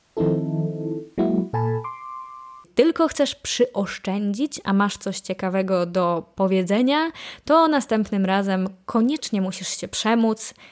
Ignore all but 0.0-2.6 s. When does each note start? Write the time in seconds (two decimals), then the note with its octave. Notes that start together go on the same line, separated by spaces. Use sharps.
0.17 D#3 F3 C4 D#4 E4 A4
1.18 F#3 G#3 A#3 E4 F#4
1.53 A#2 A4 G#5 A5 B5
1.84 C6 D6